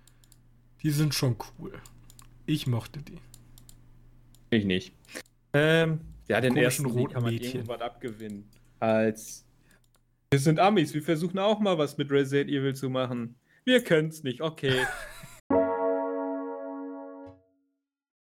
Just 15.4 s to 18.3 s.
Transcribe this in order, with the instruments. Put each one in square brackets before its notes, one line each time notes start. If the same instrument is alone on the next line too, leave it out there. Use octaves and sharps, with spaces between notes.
[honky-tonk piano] C#4 A#4 E5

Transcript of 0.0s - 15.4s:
Die sind schon cool. Ich mochte die. Ich nicht. Ähm, ja, den ersten roten kann man Mädchen. irgendwann abgewinnen. Als wir sind Amis, wir versuchen auch mal was mit Resident Evil zu machen. Wir können es nicht, okay.